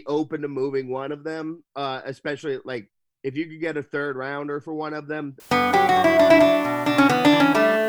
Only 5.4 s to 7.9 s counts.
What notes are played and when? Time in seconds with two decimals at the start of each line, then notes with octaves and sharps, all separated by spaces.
5.51 G2 B3
5.73 F#3 G4
5.89 F#4
5.96 G2
6.04 E4
6.19 F#3 D4
6.30 E4
6.40 F#3 D4
6.65 B2
6.86 B2 D4
6.98 C#4
7.09 E3 B3
7.25 D4
7.32 E3
7.40 C#4
7.54 G3 A3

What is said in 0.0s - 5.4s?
open to moving one of them, uh, especially like if you could get a third rounder for one of them,